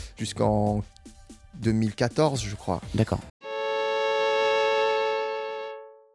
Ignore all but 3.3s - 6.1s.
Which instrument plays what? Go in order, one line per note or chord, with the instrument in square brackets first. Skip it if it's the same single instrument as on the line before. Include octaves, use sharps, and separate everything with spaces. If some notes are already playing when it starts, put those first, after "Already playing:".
[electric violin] A4 C#5